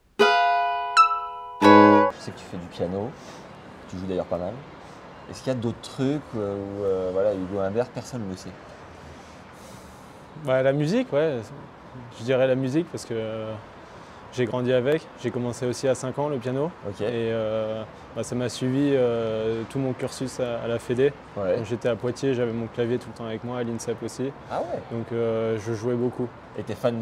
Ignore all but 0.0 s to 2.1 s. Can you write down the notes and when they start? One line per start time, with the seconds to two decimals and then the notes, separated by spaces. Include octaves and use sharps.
0.19 G#4 B4 F5
0.97 E6
1.62 G#2 B4 C#5 G#5 A5